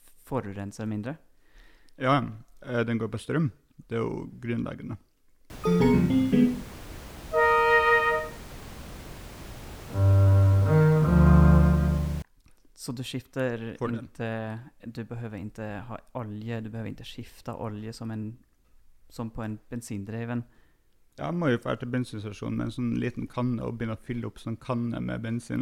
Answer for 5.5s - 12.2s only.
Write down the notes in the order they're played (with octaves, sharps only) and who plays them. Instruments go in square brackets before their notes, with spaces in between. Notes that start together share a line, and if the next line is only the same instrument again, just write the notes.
[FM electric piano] F3 A4 D#6
G1 C3 B3 G#4 A#5 C#7
E2 C#3 F3 G3
A2 C4
D#3 G3 G#3 B3
[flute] A#4 [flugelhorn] D#5
[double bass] G2
D#3
D2 F3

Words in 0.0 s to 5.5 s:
forurenser mindre. Ja, eh, den går på strøm. Det er jo grunnleggende.